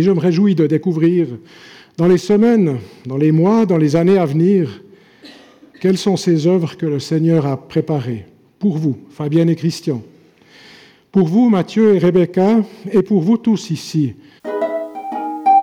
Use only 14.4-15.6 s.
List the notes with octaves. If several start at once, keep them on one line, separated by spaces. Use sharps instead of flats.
D#4 G#4 B4 D#5
E5
G5
D#4 A#4 G#5
G5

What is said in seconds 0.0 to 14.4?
je me réjouis de découvrir dans les semaines, dans les mois, dans les années à venir, quelles sont ces œuvres que le Seigneur a préparées pour vous, Fabienne et Christian, pour vous, Matthieu et Rebecca, et pour vous tous ici,